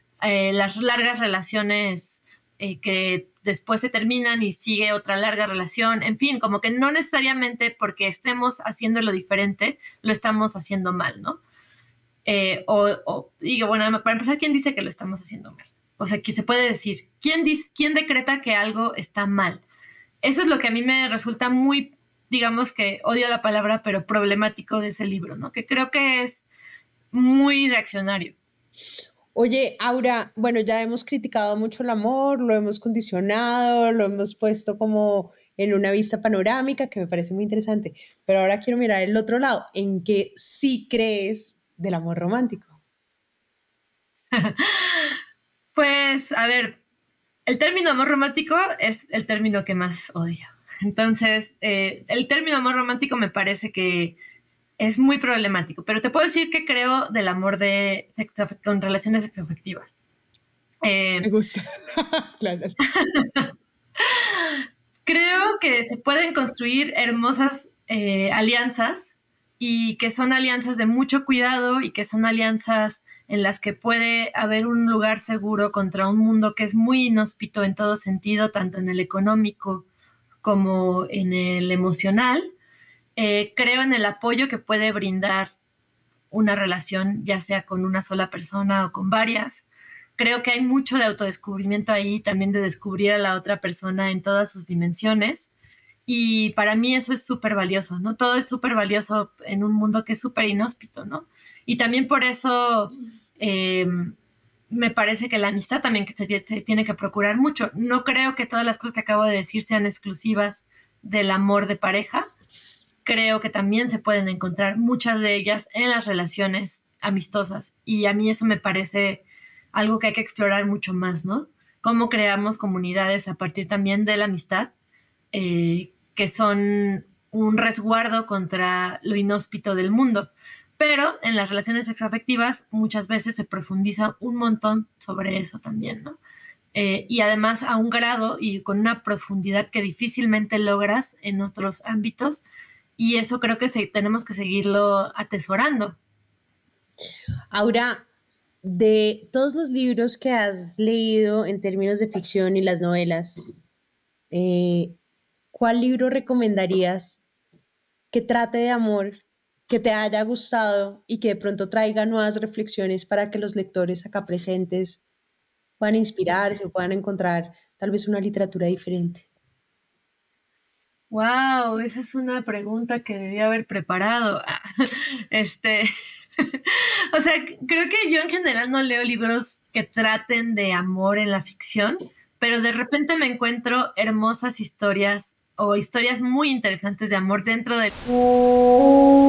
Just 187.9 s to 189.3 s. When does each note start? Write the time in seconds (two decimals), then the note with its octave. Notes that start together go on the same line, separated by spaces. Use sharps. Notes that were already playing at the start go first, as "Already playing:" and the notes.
188.08 B3
188.79 C#4